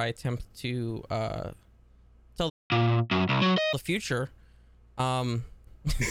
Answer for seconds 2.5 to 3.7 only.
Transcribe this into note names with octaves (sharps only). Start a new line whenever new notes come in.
A#2
F#2
C2
F#3
D#5